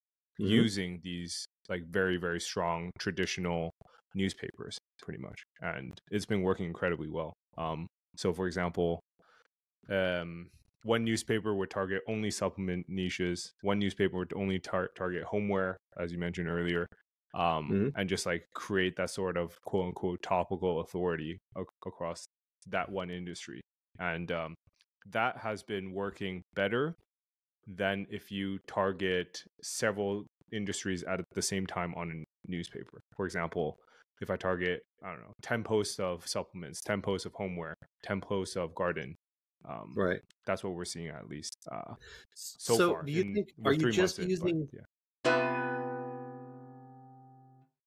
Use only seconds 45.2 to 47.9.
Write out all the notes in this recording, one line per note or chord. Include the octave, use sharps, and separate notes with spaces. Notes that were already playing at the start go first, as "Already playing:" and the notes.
C3 B3 F4 B4 E5